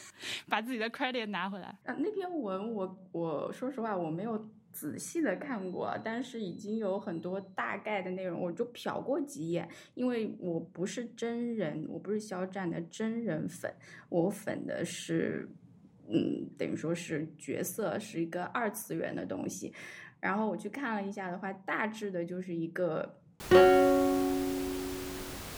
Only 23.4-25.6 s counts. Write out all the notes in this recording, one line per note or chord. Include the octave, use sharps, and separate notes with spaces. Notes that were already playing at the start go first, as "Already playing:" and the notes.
C#4 F#4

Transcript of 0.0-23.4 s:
把自己的 credit 拿回来。啊，那篇文我我说实话我没有。仔细的看过，但是已经有很多大概的内容，我就瞟过几眼。因为我不是真人，我不是肖战的真人粉，我粉的是嗯，等于说是角色是一个二次元的东西。然后我去看了一下的话，大致的就是一个。